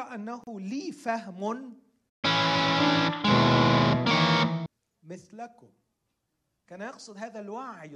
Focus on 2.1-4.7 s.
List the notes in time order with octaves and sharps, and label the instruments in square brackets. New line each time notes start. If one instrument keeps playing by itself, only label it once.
[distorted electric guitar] E3 C#4
[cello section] D4
[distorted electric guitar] D#2 G#3 [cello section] B2 E4
[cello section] D#3 E3 [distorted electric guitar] A#3 C#5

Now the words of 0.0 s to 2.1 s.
أنه لي فهم